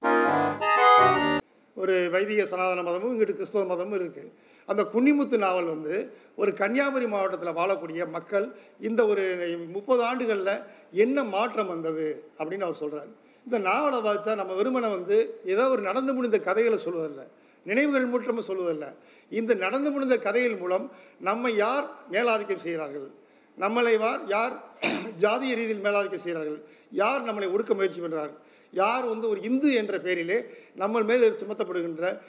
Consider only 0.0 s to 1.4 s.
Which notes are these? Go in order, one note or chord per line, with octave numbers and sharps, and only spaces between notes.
A#3 C#4 D#4 F4 A#4
G#2 D#3 G#3 B3 D4 E4
G#4 D#5 A5 A#5
G#4 B4 F#5 C6
G2 C3 F#4 G4 D#5 F#5
D#2 D4 A#5